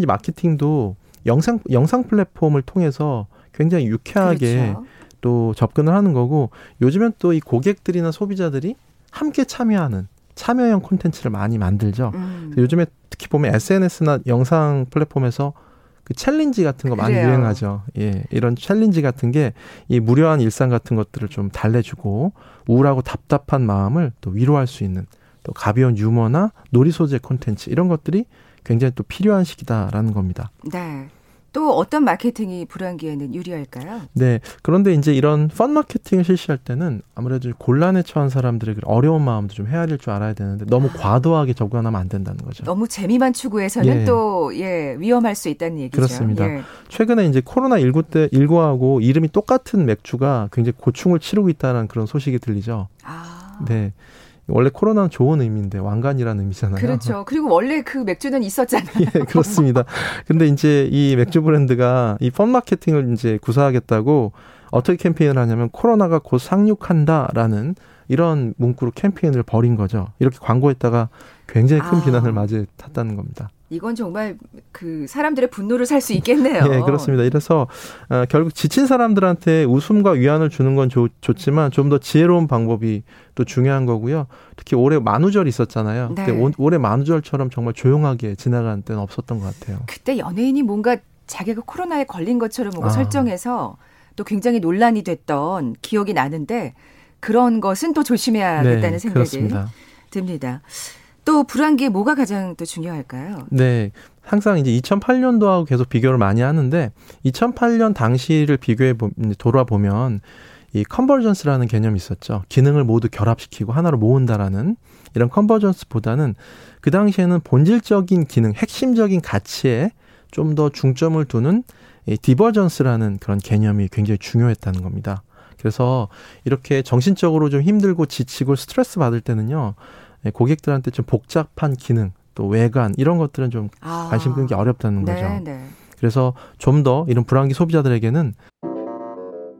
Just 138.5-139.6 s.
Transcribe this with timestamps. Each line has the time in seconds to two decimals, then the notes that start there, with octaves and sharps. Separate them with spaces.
138.63 A#2 G3 C4 E4
138.75 A2
138.87 A#2
138.99 A#2
139.16 F#2
139.32 F2